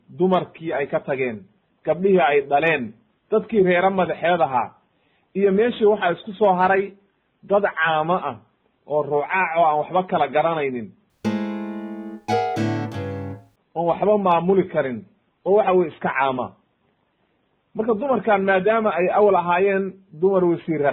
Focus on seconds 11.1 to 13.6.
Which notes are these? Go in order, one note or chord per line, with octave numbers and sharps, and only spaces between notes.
G#3 A3 E4 G#4 C5
G#4 A#4 E5 F#5 G#5
A2 D3 A3 B3 E4
G2 C#3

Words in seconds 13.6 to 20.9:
oon waxba maamuli karin oo waxa weye iska caama. Marka dumarkan maadaama ay awal ahaayeen dumar wasiira